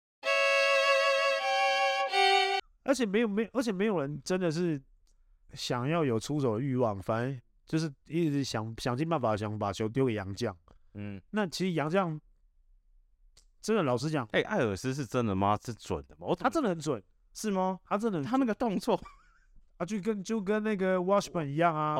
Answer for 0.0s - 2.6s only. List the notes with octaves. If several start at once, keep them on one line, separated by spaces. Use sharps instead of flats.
C#5 E5
C#5 G5
G4 F#5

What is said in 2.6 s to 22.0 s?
而且没有没有，而且没有人真的是想要有出手的欲望，反正就是一直想想尽办法想把球丢给杨将。嗯，那其实杨将。真的，老实讲，哎、欸，艾尔斯是真的吗？是准的吗？他真的很准，是吗？他真的，他那个动作 啊，就跟就跟那个 Washburn 一样啊。